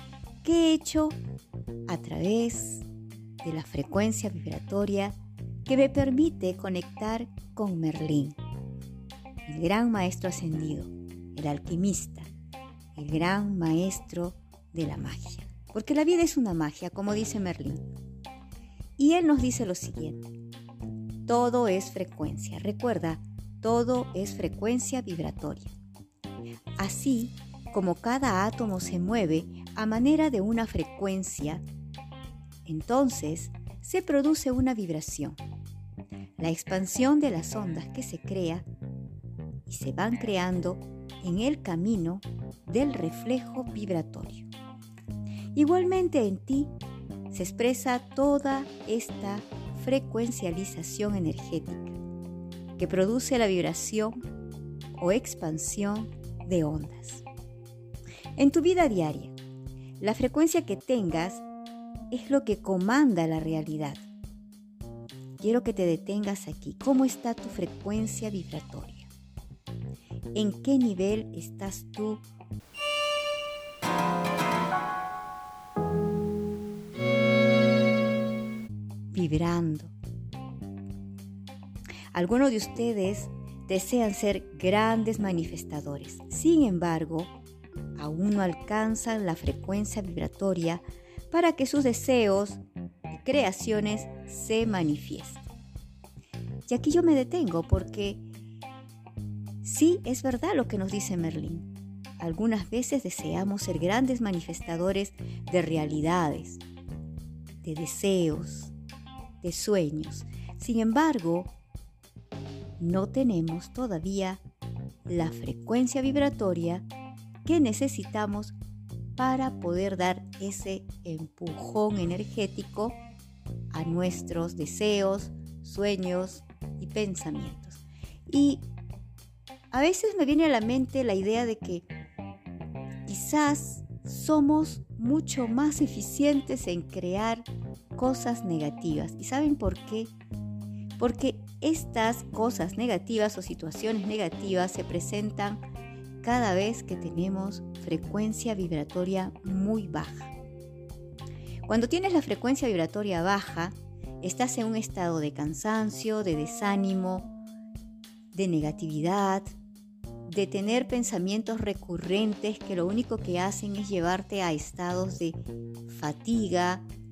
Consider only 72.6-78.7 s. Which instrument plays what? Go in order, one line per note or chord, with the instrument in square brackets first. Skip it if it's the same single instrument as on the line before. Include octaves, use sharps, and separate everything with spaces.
[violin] D5 F7
[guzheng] F3 G#3 B3 D#4 F4 F#4
F3
G#3 D5
A#3 B3 E4 B4 C5 D#5
F3 F4
[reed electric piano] F#5 G#5 C#6
F2 E3 G#3 G#4
[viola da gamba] B2 A3 C#5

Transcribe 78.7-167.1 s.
vibrando? Algunos de ustedes desean ser grandes manifestadores. Sin embargo, aún no alcanzan la frecuencia vibratoria para que sus deseos y creaciones se manifiesten. Y aquí yo me detengo porque sí es verdad lo que nos dice Merlín. Algunas veces deseamos ser grandes manifestadores de realidades, de deseos, de sueños. Sin embargo, no tenemos todavía la frecuencia vibratoria que necesitamos para poder dar ese empujón energético a nuestros deseos, sueños, y pensamientos. Y a veces me viene a la mente la idea de que quizás somos mucho más eficientes en crear cosas negativas. ¿Y saben por qué? Porque estas cosas negativas o situaciones negativas se presentan cada vez que tenemos frecuencia vibratoria muy baja. Cuando tienes la frecuencia vibratoria baja, estás en un estado de cansancio, de desánimo, de negatividad, de tener pensamientos recurrentes que lo único que hacen es llevarte a estados de fatiga,